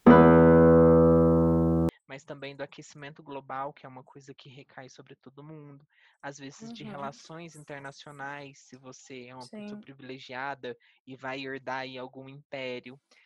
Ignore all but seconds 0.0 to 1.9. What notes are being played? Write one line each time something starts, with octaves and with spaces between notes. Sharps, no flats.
E2 B4